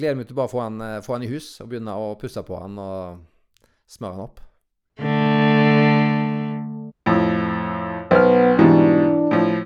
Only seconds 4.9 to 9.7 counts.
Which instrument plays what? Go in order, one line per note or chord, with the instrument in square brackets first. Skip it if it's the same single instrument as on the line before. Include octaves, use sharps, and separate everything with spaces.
[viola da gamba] D3 A3
[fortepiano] F2 A2
[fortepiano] B1 F6 [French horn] B3 [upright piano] C5
[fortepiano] G#2 B2 G3 [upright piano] E3 [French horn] D4
[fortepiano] A2 F3